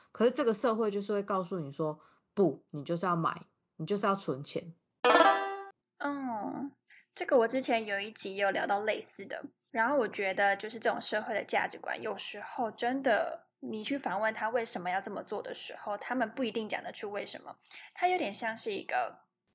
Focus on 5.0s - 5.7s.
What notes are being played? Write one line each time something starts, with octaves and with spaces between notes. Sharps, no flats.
B3
A3
F4
E4
G4